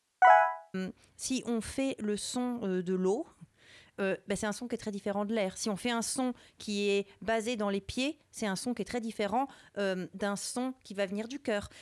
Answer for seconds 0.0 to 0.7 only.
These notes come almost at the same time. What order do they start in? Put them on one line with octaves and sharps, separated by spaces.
F#5 B5 E5 G#5